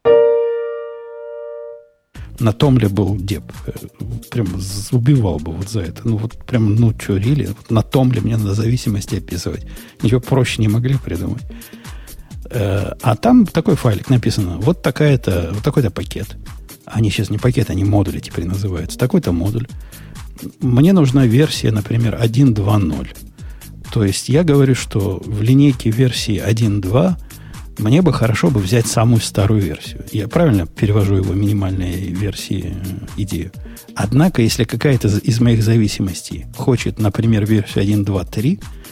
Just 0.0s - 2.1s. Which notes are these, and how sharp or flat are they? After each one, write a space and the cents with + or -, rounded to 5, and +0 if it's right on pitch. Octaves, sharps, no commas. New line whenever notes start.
A#4 +0 D5 +0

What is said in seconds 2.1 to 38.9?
На том ли был деп. Э, прям убивал бы вот за это. Ну, вот прям, ну, что, рили? Вот на том ли мне надо зависимости описывать? Ничего проще не могли придумать. Э, а там такой файлик написано. Вот такая-то, вот такой-то пакет. Они сейчас не пакеты, они модули теперь называются. Такой-то модуль. Мне нужна версия, например, 1.2.0. То есть я говорю, что в линейке версии 1.2 мне бы хорошо бы взять самую старую версию. Я правильно перевожу его минимальной версии э, идею. Однако, если какая-то из моих зависимостей хочет, например, версию 1.2.3,